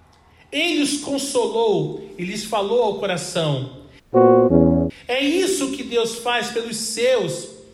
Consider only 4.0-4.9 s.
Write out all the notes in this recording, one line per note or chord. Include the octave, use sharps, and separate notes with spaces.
A#2 B3 F#4 C5
E2 C#4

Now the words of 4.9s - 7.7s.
É isso que Deus faz pelos seus.